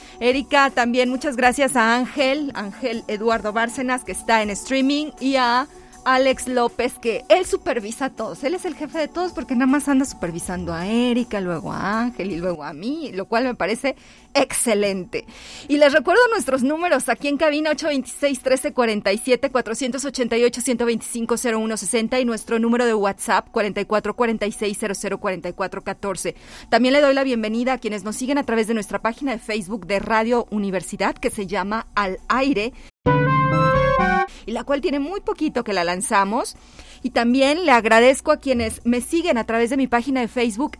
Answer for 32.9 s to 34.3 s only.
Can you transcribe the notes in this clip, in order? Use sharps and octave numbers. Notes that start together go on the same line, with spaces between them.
F1 D3 C#4 B4
C5
D#3 E6
E1 C#2 C#3 F3 C#5 C#6
F#3 G#3 F#4 F#5 G5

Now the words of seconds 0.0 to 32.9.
Erika, también muchas gracias a Ángel, Ángel Eduardo Bárcenas, que está en streaming, y a Alex López, que él supervisa a todos. Él es el jefe de todos porque nada más anda supervisando a Erika, luego a Ángel y luego a mí, lo cual me parece excelente. Y les recuerdo nuestros números aquí en cabina 826-1347, 488-125-0160 y nuestro número de WhatsApp 4446-004414. También le doy la bienvenida a quienes nos siguen a través de nuestra página de Facebook de Radio Universidad que se llama Al Aire